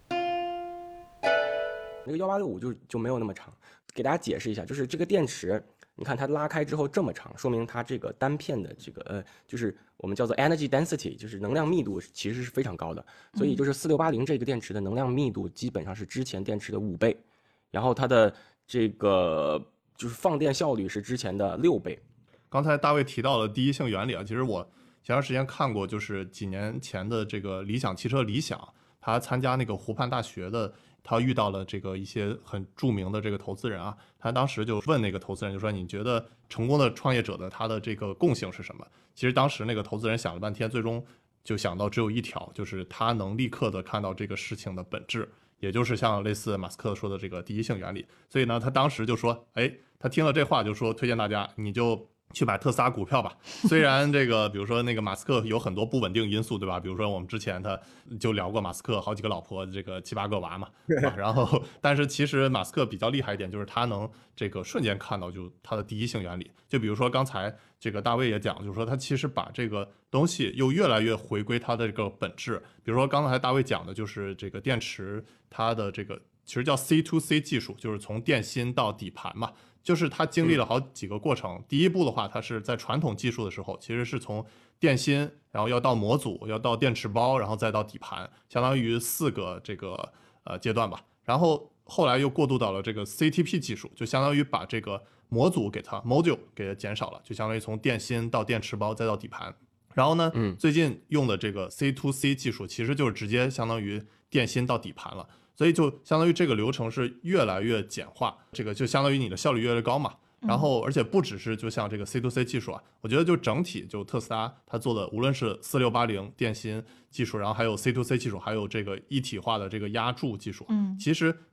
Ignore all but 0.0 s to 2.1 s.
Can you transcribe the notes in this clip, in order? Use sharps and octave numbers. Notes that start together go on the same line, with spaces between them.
F4
A4 B4 D5 E5 G#5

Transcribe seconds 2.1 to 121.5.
这个幺八六五就就没有那么长。给大家解释一下，就是这个电池，你看它拉开之后这么长，说明它这个单片的这个呃，就是我们叫做 energy density，就是能量密度其实是非常高的。所以就是四六八零这个电池的能量密度基本上是之前电池的五倍，然后它的这个就是放电效率是之前的六倍。刚才大卫提到了第一性原理啊，其实我前段时间看过，就是几年前的这个理想汽车理想，他参加那个湖畔大学的，他遇到了这个一些很著名的这个投资人啊，他当时就问那个投资人，就说你觉得成功的创业者的他的这个共性是什么？其实当时那个投资人想了半天，最终就想到只有一条，就是他能立刻的看到这个事情的本质。也就是像类似马斯克说的这个第一性原理，所以呢，他当时就说，哎，他听了这话就说推荐大家，你就去买特斯拉股票吧。虽然这个，比如说那个马斯克有很多不稳定因素，对吧？比如说我们之前他就聊过马斯克好几个老婆，这个七八个娃嘛，对吧？然后，但是其实马斯克比较厉害一点，就是他能这个瞬间看到就他的第一性原理。就比如说刚才这个大卫也讲，就是说他其实把这个东西又越来越回归它的这个本质。比如说刚才大卫讲的就是这个电池，它的这个其实叫 C to C 技术，就是从电芯到底盘嘛。就是它经历了好几个过程。第一步的话，它是在传统技术的时候，其实是从电芯，然后要到模组，要到电池包，然后再到底盘，相当于四个这个呃阶段吧。然后后来又过渡到了这个 CTP 技术，就相当于把这个模组给它 module 给它减少了，就相当于从电芯到电池包再到底盘。然后呢，嗯最近用的这个 C to C 技术，其实就是直接相当于电芯到底盘了。所以就相当于这个流程是越来越简化，这个就相当于你的效率越来越高嘛。然后，而且不只是就像这个 C to C 技术啊，我觉得就整体就特斯拉它做的，无论是四六八零电芯技术，然后还有 C to C 技术，还有这个一体化的这个压铸技术，嗯其实